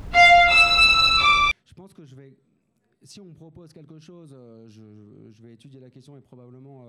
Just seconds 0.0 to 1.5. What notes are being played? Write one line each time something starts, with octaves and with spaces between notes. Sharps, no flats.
F5
E6
D6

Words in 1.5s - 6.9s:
Je pense que je vais. Si on me propose quelque chose, euh, je, je vais étudier la question et probablement